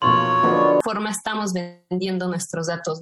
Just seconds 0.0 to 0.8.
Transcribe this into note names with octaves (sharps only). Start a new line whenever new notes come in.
F1 B2 F#3 A#3 F4 C#5 C6
B2 D3 F3 A#3 B3 D4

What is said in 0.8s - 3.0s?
forma estamos vendiendo nuestros datos,